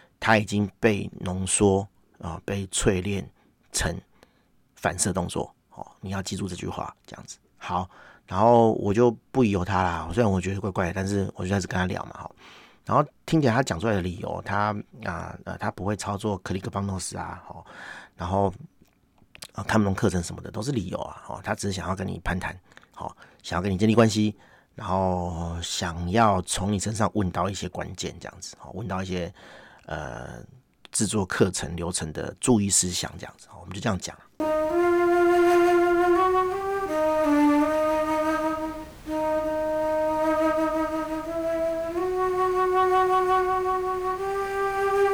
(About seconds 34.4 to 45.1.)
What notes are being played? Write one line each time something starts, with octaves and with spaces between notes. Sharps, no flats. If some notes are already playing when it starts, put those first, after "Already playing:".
Already playing: D#4
F4
F#4
G4
D#4
D4
D#4
D#4
D#4
E4
F4
F#4
G4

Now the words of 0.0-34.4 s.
它已经被浓缩啊，被淬炼成反射动作哦。你要记住这句话，这样子好。然后我就不由他啦，虽然我觉得怪怪的，但是我就开始跟他聊嘛哈。然后听起来他讲出来的理由，他啊呃他不会操作 ClickFunnels 啊，好，然后。啊，看不懂课程什么的都是理由啊！哦，他只是想要跟你攀谈，好，想要跟你建立关系，然后想要从你身上问到一些关键，这样子，哦，问到一些呃制作课程流程的注意事项，这样子，哦，我们就这样讲。